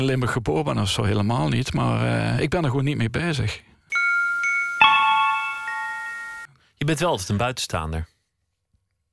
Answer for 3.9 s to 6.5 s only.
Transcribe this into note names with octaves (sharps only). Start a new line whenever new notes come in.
F6 C#7
C#7
A5 C#6
A#6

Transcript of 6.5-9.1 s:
Je bent wel altijd een buitenstaander.